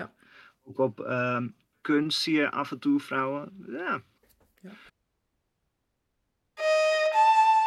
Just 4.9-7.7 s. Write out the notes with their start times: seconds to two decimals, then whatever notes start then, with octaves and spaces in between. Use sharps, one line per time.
6.60 D#5
7.14 A5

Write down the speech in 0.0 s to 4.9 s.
Ja. Ook op ehm, kunst zie je af en toe vrouwen. Ja. ja